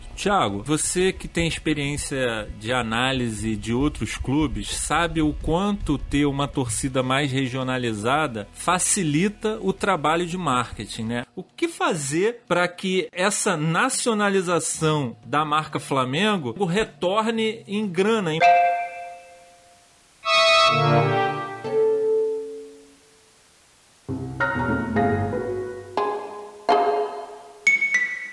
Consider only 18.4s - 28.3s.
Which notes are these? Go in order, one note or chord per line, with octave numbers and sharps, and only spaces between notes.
C5 F5 D7 E7
E5 C#6 D#6 E6
A#2 D3 A#3
G4
C#4 A4
C2
C#5 A#5 F6 F#6 A#6
E1 A#5
F2 A3
G1 A2 G#4 F5 A#6
F#4 B4
G#3
G#4 D#5 F5
C#7
B6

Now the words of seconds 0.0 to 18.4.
Tiago, você que tem experiência de análise de outros clubes, sabe o quanto ter uma torcida mais regionalizada facilita o trabalho de marketing, né? O que fazer para que essa nacionalização da marca marca Flamengo retorne em grana, em